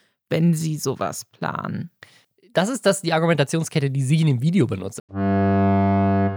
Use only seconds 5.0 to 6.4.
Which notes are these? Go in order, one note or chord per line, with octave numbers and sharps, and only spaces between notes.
G2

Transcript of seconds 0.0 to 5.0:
wenn sie sowas planen? Das ist das die Argumentationskette, die sie in dem Video benutzt.